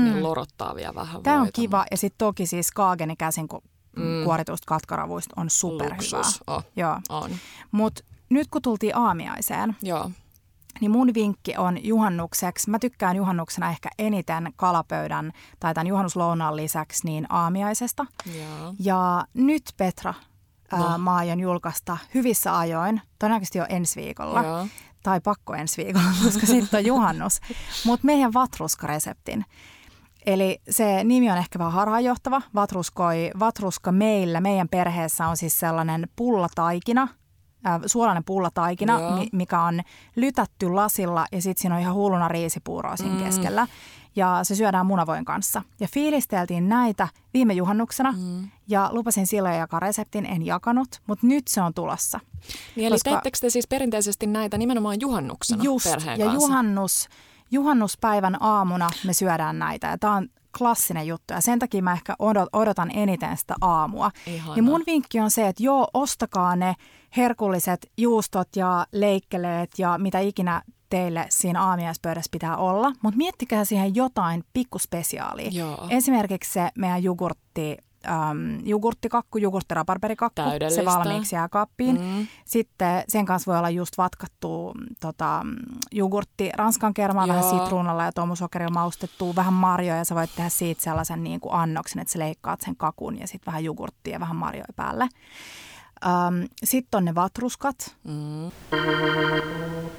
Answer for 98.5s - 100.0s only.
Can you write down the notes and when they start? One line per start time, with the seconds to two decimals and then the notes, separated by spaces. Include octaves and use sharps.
98.72 D#3 D#4 F4 A#4 C6 G6
99.51 E3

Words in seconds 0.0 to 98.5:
niin lorottaa vielä vähän Tämä on voita. kiva ja sitten toki siis Kaageni käsin ku- Mm. kuoritusta katkaravuista on superhyvää. Oh, Joo. on. Mutta nyt kun tultiin aamiaiseen, Joo. niin mun vinkki on juhannukseksi. Mä tykkään juhannuksena ehkä eniten kalapöydän tai tämän juhannuslounaan lisäksi niin aamiaisesta. Joo. Ja nyt Petra, No. ää, mä aion julkaista hyvissä ajoin, todennäköisesti jo ensi viikolla. Joo. Tai pakko ensi viikolla, koska sitten on juhannus. Mutta meidän vatruskareseptin. Eli se nimi on ehkä vähän harhaanjohtava. Vatruskoi, vatruska meillä, meidän perheessä on siis sellainen pullataikina, äh, suolainen pullataikina, Joo. mi- mikä on lytätty lasilla ja sitten siinä on ihan hulluna riisipuuroa siinä Mm. keskellä. Ja se syödään munavoin kanssa. Ja fiilisteltiin näitä viime juhannuksena Mm. ja lupasin silloin jakaa reseptin, en jakanut, mutta nyt se on tulossa. Niin, eli Koska- teettekö te siis perinteisesti näitä nimenomaan juhannuksena Just, perheen ja kanssa? juhannus, juhannuspäivän aamuna me syödään näitä. Ja tämä on klassinen juttu ja sen takia mä ehkä odot- odotan eniten sitä aamua. Ihanaa. Ja mun vinkki on se, että joo, ostakaa ne herkulliset juustot ja leikkeleet ja mitä ikinä teille siinä aamiaispöydässä pitää olla, mutta miettikää siihen jotain pikkuspesiaalia. Joo. Esimerkiksi se meidän jogurtti, äm, jogurttikakku, jogurttiraparperikakku, se valmiiksi jää kaappiin. Mm. Sitten sen kanssa voi olla just vatkattu tota, jogurtti ranskan kermaa, vähän Joo. sitruunalla ja tomusokerilla maustettua, vähän marjoja. Sä voit tehdä siitä sellaisen niin kuin annoksen, että sä leikkaat sen kakun ja sitten vähän jogurttia ja vähän marjoja päälle. Ähm, Sitten on ne vatruskat, Mm.